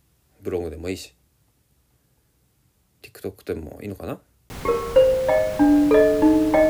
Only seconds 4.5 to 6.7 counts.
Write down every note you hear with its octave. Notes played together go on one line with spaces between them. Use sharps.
G4 A#4
C5
D#5 G5
D4
A4 D#5
D#4
D#5 G5